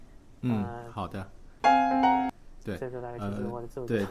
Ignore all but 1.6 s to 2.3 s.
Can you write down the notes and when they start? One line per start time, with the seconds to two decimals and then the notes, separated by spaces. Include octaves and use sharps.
1.64 C4 F5 G#5
1.91 C4
2.03 F#5 A#5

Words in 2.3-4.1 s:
对，这个大概就是我的自我介对。